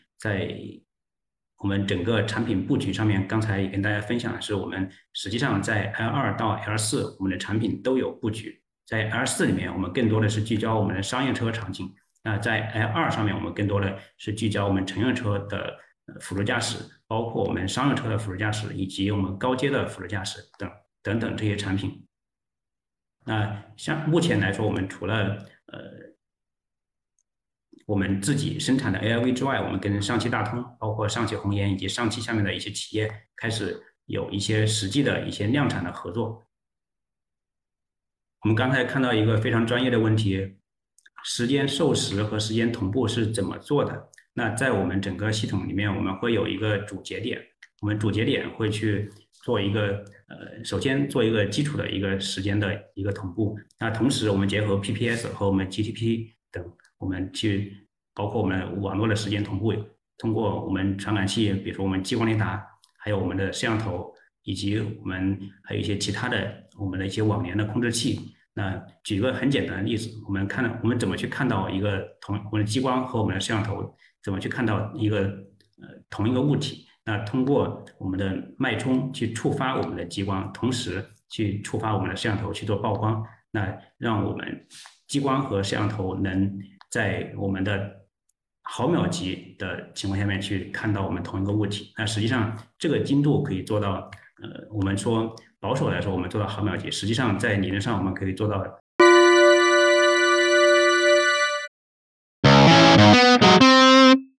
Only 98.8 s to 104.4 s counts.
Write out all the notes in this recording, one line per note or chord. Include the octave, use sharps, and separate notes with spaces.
F4 D5 F#6 B6
C#2
E3 C#4
G#2
B3
F#3 G#3
C4